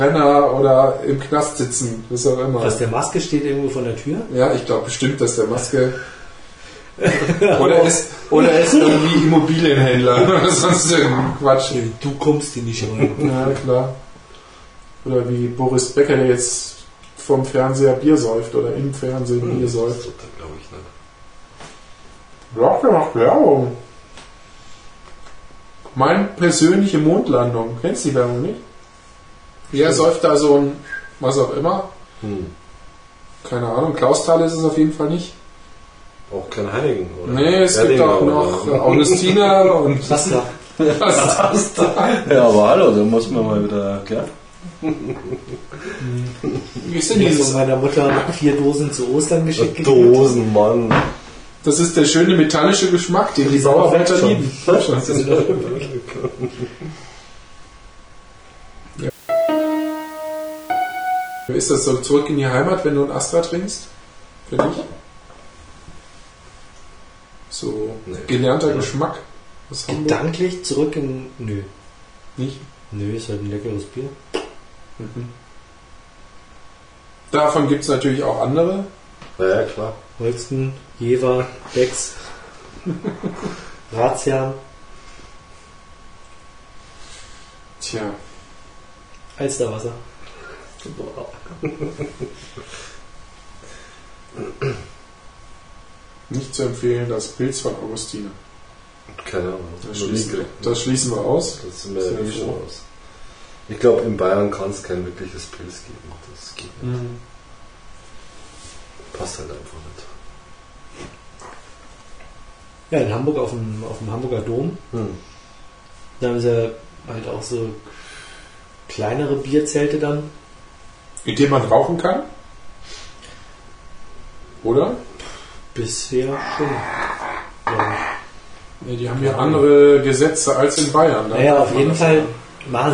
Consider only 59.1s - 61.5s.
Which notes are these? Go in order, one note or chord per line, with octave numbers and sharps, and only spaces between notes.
E5
D#4
F#5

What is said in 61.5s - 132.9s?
ist das so zurück in die Heimat, wenn du ein Astra trinkst? Für dich? So Nee. gelernter Geschmack? Gedanklich zurück in. Nö. Nicht? Nö, ist halt ein leckeres Bier. Mhm. Davon gibt es natürlich auch andere. Ja, klar. Holsten, Jever, Becks, Razian, Tja, Alsterwasser. nicht zu empfehlen, das Pilz von Augustine. Keine Ahnung. Das schließen, das schließen wir aus. Das sind wir ja eh schon aus. Ich glaube, in Bayern kann es kein wirkliches Pilz geben. Das geht nicht. Passt halt einfach nicht. Ja, in Hamburg auf dem, auf dem Hamburger Dom. Hm. Da haben sie halt auch so kleinere Bierzelte dann. In dem man rauchen kann? Oder? Bisher schon. Ja. Ja, die haben ja andere Gesetze als in Bayern. ne? Naja, auf jeden Fall machen